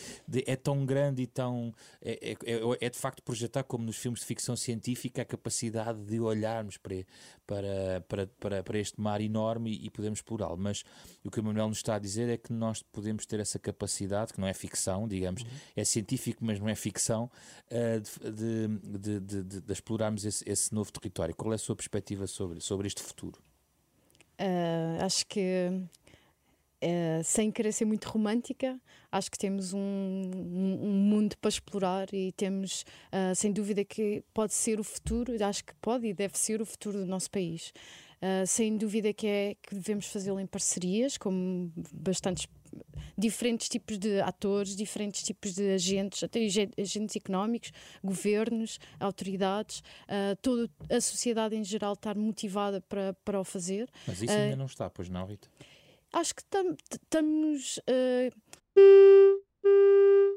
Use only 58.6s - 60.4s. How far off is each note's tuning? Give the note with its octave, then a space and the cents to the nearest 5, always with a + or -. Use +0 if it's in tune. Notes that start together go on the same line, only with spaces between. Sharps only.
G4 +5
G4 +20